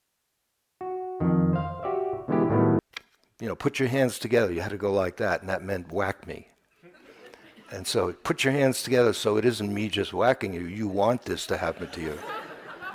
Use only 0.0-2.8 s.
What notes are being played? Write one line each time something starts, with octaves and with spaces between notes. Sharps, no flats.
F#4
F2 D#3
C5 F5
F#4 G4 D5 E5
B2 D3 E3 G#3 E4 G4
A2 D#3 F#3 G3 A3 B3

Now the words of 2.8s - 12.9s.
you know, put your hands together. You had to go like that, and that meant whack me. And so put your hands together so it isn't me just whacking you. You want this to happen to you.